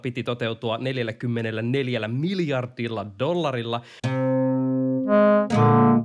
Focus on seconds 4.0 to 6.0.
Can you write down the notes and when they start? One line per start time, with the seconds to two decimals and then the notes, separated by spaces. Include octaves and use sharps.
4.04 C3
5.06 G#3
5.50 A#2 D3 G#3 A#3